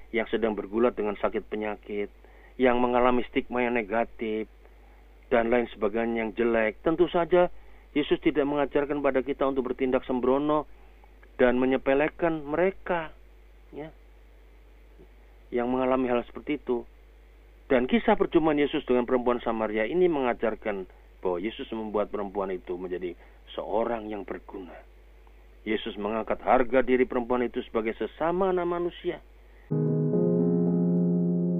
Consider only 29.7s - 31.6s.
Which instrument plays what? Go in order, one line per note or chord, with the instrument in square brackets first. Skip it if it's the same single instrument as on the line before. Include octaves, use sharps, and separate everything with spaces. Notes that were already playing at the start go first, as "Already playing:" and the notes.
Already playing: [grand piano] B2 G#3 [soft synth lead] D#3
[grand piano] B2
[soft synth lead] F3 [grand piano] G#3
[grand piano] C4
G#3